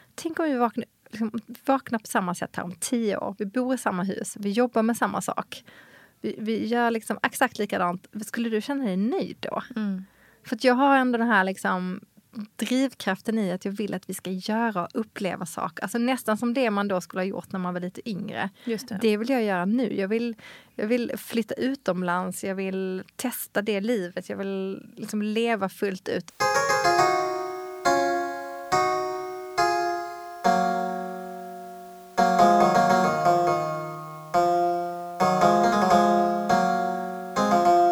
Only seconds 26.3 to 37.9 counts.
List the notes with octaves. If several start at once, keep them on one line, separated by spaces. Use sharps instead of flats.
G#4 C5
A#4 C#5
G#4 C5
F4 G#4
D#4 F#4
C#4 F4
D#4 F#4
F4 G#4
F#3 A#3
F#3 A#3
F3 G#3
D#3 F#3
F#3 A#3
F#3 A#3
D#3
F3
D#3
F3
D#3 F#3
F3 G#3
A#3
G#3
F#3
F3 G#3
F#3 A#3
G#3 C4
F3
F3